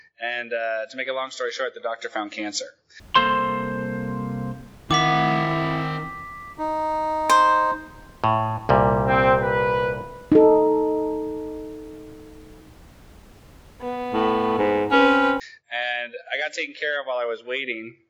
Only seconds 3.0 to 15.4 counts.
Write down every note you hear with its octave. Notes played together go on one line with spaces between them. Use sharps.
C2 A#3 A4 C5 C6
D#3 C4 E4 F#5 D6 B6
D#4
C5
A2
C2 A#2 G3
C4
B4
D#4 A4
B3
A2
G#2
C4 C#4 B4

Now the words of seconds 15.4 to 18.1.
and I got taken care of while I was waiting.